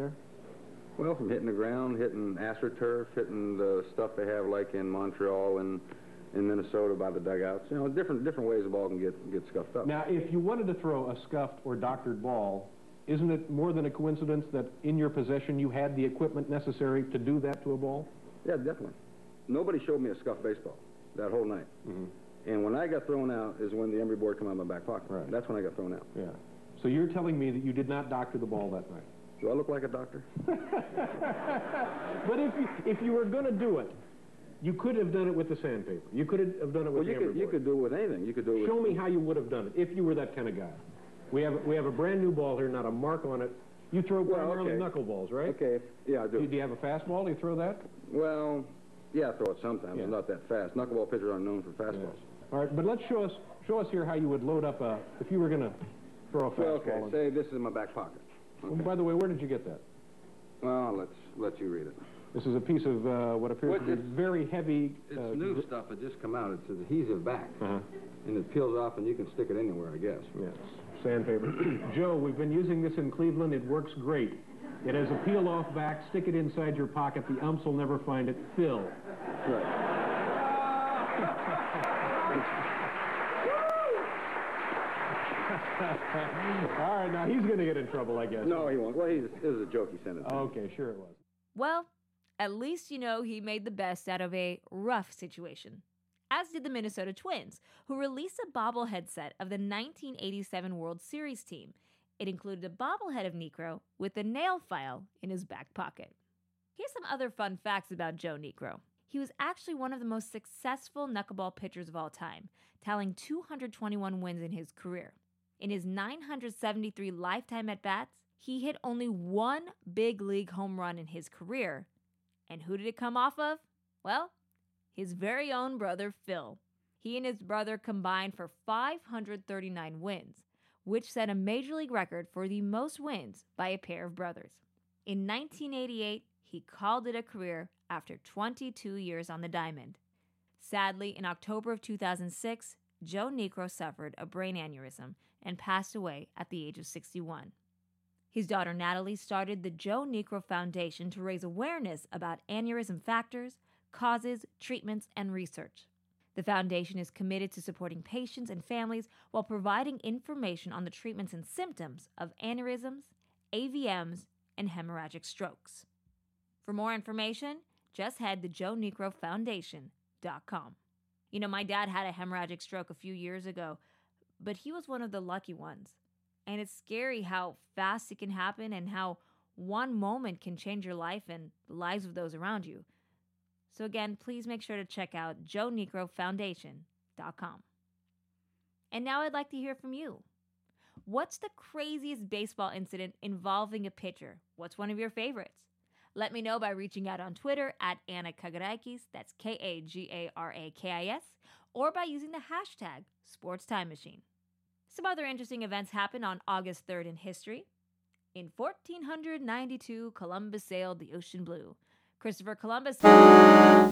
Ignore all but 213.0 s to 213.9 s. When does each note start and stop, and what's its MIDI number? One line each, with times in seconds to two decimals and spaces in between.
213.05 213.88 54
213.05 213.88 56
213.05 213.88 62
213.05 213.88 63
213.05 213.88 66
213.05 213.88 68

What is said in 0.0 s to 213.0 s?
there? Well, from hitting the ground, hitting astroturf, hitting the stuff they have like in Montreal and in Minnesota by the dugouts. You know, different different ways the ball can get get scuffed up. Now, if you wanted to throw a scuffed or doctored ball, isn't it more than a coincidence that in your possession you had the equipment necessary to do that to a ball? Yeah, definitely. Nobody showed me a scuffed baseball that whole night. Mm-hmm. And when I got thrown out is when the emery board came out of my back pocket. Right. That's when I got thrown out. Yeah. So you're telling me that you did not doctor the ball that night? Do I look like a doctor? But if you, if you were going to do it, you could have done it with the sandpaper. You could have done it with Well, you the could you could do it with anything. You could do it with Show me how you would have done it if you were that kind of guy. We have we have a brand new ball here, not a mark on it. You throw Well, primarily okay. knuckleballs, right? Okay. Yeah, I do. Do, do you have a fastball? Do you throw that? Well, yeah, I throw it sometimes. Yeah. Not that fast. Knuckleball pitchers aren't known for fastballs. All right, but let's show us show us here how you would load up a if you were going to throw a fastball. Well, okay. Say this is in my back pocket. Well, by the way, where did you get that? Well, let's let you read it. This is a piece of uh, what appears What to be very heavy. It's uh, new stuff. It just come out. It's adhesive back, Uh-huh. and it peels off, and you can stick it anywhere, I guess. Yes, sandpaper. Joe, we've been using this in Cleveland. It works great. It has a peel-off back. Stick it inside your pocket. The umps will never find it. Phil. Right. All right, now he's going to get in trouble, I guess. No, he won't. Well, he's, it was a joke he sent it. to me. Okay, sure it was. Well, at least you know he made the best out of a rough situation. As did the Minnesota Twins, who released a bobblehead set of the 1987 World Series team. It included a bobblehead of Niekro with a nail file in his back pocket. Here's some other fun facts about Joe Niekro. He was actually one of the most successful knuckleball pitchers of all time, tallying 221 wins in his career. In his 973 lifetime at bats, he hit only one big league home run in his career. And who did it come off of? Well, his very own brother Phil. He and his brother combined for 539 wins, which set a major league record for the most wins by a pair of brothers. In 1988, he called it a career after 22 years on the diamond. Sadly, in October of 2006, Joe Niekro suffered a brain aneurysm and passed away at the age of 61. His daughter Natalie started the Joe Niekro Foundation to raise awareness about aneurysm factors, causes, treatments, and research. The foundation is committed to supporting patients and families while providing information on the treatments and symptoms of aneurysms, AVMs, and hemorrhagic strokes. For more information, just head to joeniekrofoundation.com. You know, my dad had a hemorrhagic stroke a few years ago, but he was one of the lucky ones. And it's scary how fast it can happen and how one moment can change your life and the lives of those around you. So, again, please make sure to check out joeniekrofoundation.com. And now I'd like to hear from you. What's the craziest baseball incident involving a pitcher? What's one of your favorites? Let me know by reaching out on Twitter at Anna Kagarakis, that's K A G A R A K I S, or by using the hashtag SportsTimeMachine. Some other interesting events happened on August 3rd in history. In 1492, Columbus sailed the ocean blue. Christopher Columbus